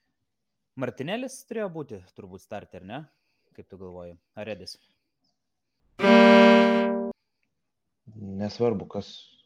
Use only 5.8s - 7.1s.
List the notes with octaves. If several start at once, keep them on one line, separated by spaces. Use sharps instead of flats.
G3 A#3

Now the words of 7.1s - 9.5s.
Nesvarbu, kas